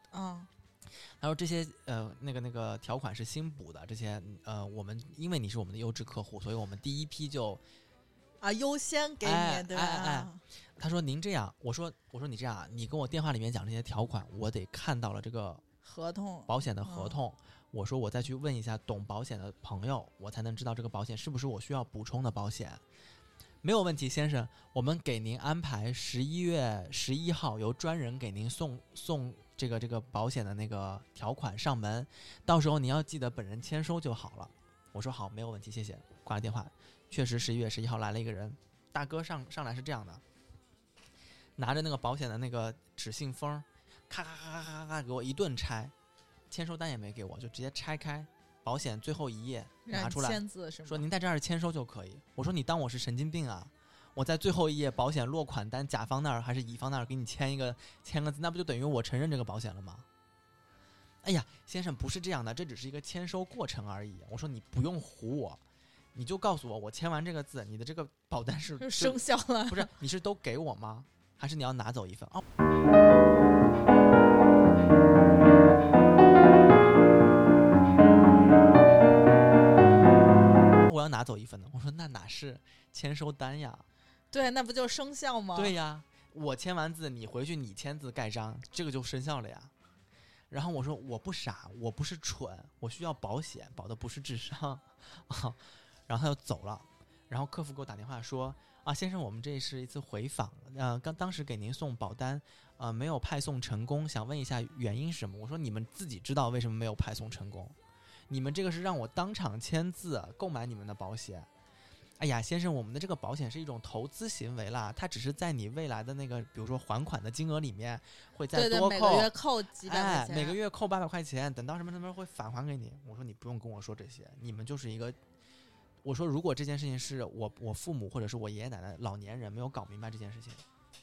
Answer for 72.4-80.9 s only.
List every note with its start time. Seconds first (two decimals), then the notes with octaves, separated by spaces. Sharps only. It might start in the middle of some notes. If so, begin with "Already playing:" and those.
72.59 D#2
72.84 D3 G#3
72.93 D#5
73.10 D#2 B4
73.36 D3 G#3
73.61 A#2
73.87 G#3 B3 D4
74.12 A#2 A#4
74.38 G#3 B3 D4
74.64 F2
74.89 D#3 A#3 D4
75.15 F2
75.41 D#3 A#3 D4
75.67 D3
75.92 F3 B3 D#4
76.18 D3 F#4
76.35 F4
76.43 F3 B3 D#4
76.53 F#4
76.70 A#2 G#4
76.95 F3 A#3 D4
77.20 A#2
77.46 F3 A#3 D4
77.72 F#2
77.97 D3 G#3 D#4
78.23 F#2
78.49 D3 G#3 D#4
78.74 B2 D5
79.00 A#3 D4
79.26 B2
79.52 A#3 D4
79.77 G#2 F#4
80.03 F3 B3 D#4
80.28 G#2
80.55 F3 B3 D#4
80.73 G#4